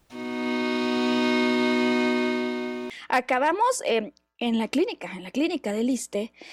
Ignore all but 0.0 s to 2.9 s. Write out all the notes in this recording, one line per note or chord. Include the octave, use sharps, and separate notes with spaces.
B3 D#4 F#4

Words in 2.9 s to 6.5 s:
acabamos eh, en la clínica, en la clínica del ISTE,